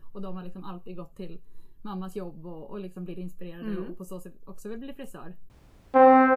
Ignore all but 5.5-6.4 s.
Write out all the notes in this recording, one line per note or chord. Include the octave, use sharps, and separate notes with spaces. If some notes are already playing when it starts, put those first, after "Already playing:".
C4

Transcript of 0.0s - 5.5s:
och de har liksom alltid gått till mammas jobb och, och liksom blir inspirerade Mm. och på så sätt också vill bli frisör.